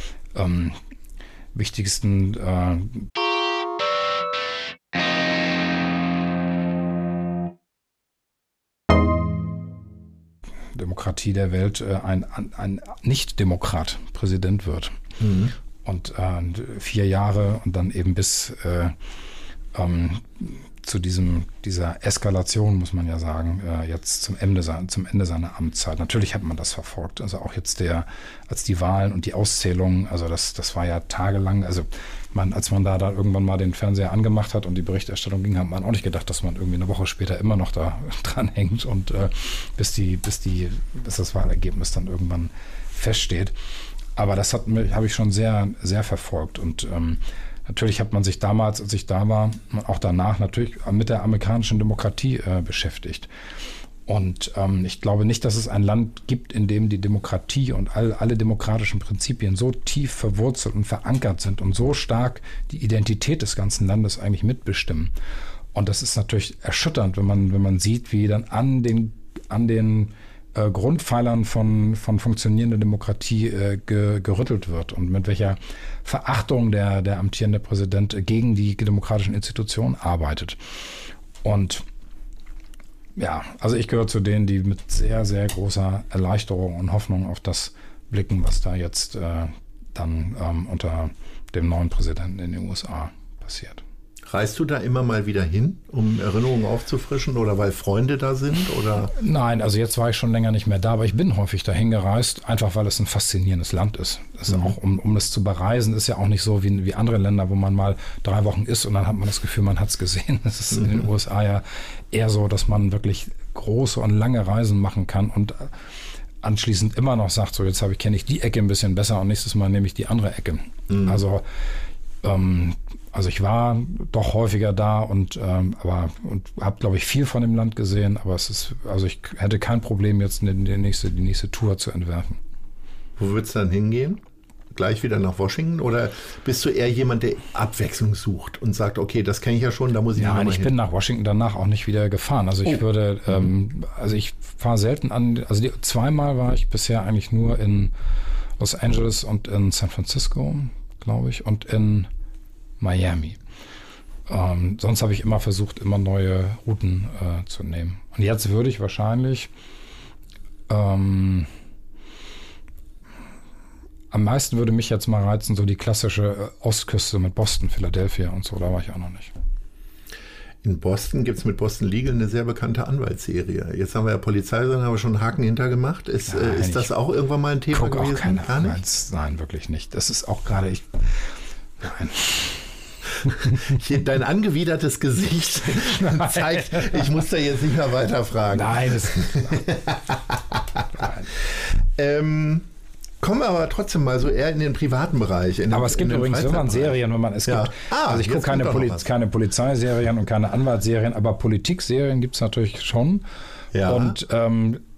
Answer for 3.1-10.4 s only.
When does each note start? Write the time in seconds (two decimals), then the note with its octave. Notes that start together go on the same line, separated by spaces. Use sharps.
3.17 F4 G4 G#4 A#5 C#6
3.80 F#3 C4 B4 D5 C#6 E6
4.34 E2 A3
4.95 F2 D#4
8.89 E2 G#2 D#5 C6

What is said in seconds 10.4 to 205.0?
Demokratie der Welt äh, ein, ein Nicht-Demokrat Präsident wird. Mhm. Und äh, vier Jahre und dann eben bis ähm, zu diesem, dieser Eskalation, muss man ja sagen, äh, jetzt zum Ende, zum Ende seiner Amtszeit. Natürlich hat man das verfolgt. Also auch jetzt der, als die Wahlen und die Auszählungen, also das, das war ja tagelang, also man, als man da, da irgendwann mal den Fernseher angemacht hat und die Berichterstattung ging, hat man auch nicht gedacht, dass man irgendwie eine Woche später immer noch da dran hängt und äh, bis die, bis die, bis das Wahlergebnis dann irgendwann feststeht. Aber das hat habe ich schon sehr, sehr verfolgt und ähm, Natürlich hat man sich damals, als ich da war, auch danach natürlich mit der amerikanischen Demokratie äh, beschäftigt. Und ähm, ich glaube nicht, dass es ein Land gibt, in dem die Demokratie und all, alle demokratischen Prinzipien so tief verwurzelt und verankert sind und so stark die Identität des ganzen Landes eigentlich mitbestimmen. Und das ist natürlich erschütternd, wenn man, wenn man sieht, wie dann an den, an den äh, Grundpfeilern von, von funktionierender Demokratie äh, ge, gerüttelt wird und mit welcher Verachtung der, der amtierende Präsident gegen die demokratischen Institutionen arbeitet. Und ja, also ich gehöre zu denen, die mit sehr, sehr großer Erleichterung und Hoffnung auf das blicken, was da jetzt äh, dann ähm, unter dem neuen Präsidenten in den USA passiert. Reist du da immer mal wieder hin, um Erinnerungen aufzufrischen oder weil Freunde da sind? Oder? Nein, also jetzt war ich schon länger nicht mehr da, aber ich bin häufig dahin gereist, einfach weil es ein faszinierendes Land ist. ist mhm. auch, um, um es zu bereisen, ist ja auch nicht so wie, wie andere Länder, wo man mal drei Wochen ist und dann hat man das Gefühl, man hat es gesehen. Es ist mhm. in den mhm. USA ja eher so, dass man wirklich große und lange Reisen machen kann und anschließend immer noch sagt, so jetzt habe ich kenne ich die Ecke ein bisschen besser und nächstes Mal nehme ich die andere Ecke. Mhm. Also ähm, also ich war doch häufiger da und ähm, aber und habe glaube ich viel von dem Land gesehen, aber es ist also ich hätte kein Problem jetzt die, die nächste die nächste Tour zu entwerfen. Wo wird es dann hingehen? Gleich wieder nach Washington oder bist du eher jemand, der Abwechslung sucht und sagt, okay, das kenne ich ja schon, da muss ich ja, Nein, ich hin. bin nach Washington danach auch nicht wieder gefahren. Also ich oh. würde, ähm, also ich fahre selten an, also die, zweimal war ich bisher eigentlich nur in Los Angeles und in San Francisco, glaube ich, und in Miami. Ähm, sonst habe ich immer versucht, immer neue Routen äh, zu nehmen. Und jetzt würde ich wahrscheinlich ähm, am meisten würde mich jetzt mal reizen, so die klassische äh, Ostküste mit Boston, Philadelphia und so, da war ich auch noch nicht. In Boston gibt es mit Boston Legal eine sehr bekannte Anwaltsserie. Jetzt haben wir ja Polizei, haben wir schon einen Haken hintergemacht. Ist, äh, Nein, ist das auch irgendwann mal ein Thema gewesen? Auch keine Gar nicht? Nein, wirklich nicht. Das ist auch gerade ich. Nein. Dein angewidertes Gesicht zeigt, ich muss da jetzt nicht mehr weiter fragen. Nein, das Nein. ähm, Kommen wir aber trotzdem mal so eher in den privaten Bereich. Den, aber es gibt übrigens, man Serien, wenn man es ja. gibt, ah, also ich gucke keine, Poli keine Polizeiserien und keine Anwaltsserien, aber Politikserien gibt es natürlich schon. Ja. Und ähm,